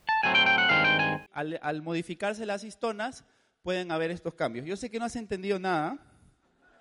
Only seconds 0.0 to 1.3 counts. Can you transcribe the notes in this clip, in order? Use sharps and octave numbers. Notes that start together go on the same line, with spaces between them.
A5
A2 F#3 A3 C4 G#5
G5
G5
F#5
G2 D#3 G#3 C4 F5
G5
G#5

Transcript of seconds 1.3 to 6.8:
al, modificarse las histonas pueden haber estos cambios. Yo sé que no has entendido nada,